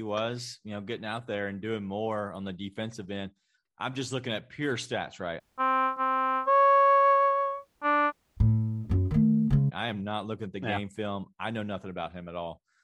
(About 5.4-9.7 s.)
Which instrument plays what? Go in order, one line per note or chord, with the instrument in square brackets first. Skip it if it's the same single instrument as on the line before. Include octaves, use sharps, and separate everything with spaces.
[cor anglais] C4
C4
C#5
D4
[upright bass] A2
F#2 D#4
D#3 A3
C#3 G#3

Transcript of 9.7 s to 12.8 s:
I am not looking at the Yeah. game film. I know nothing about him at all.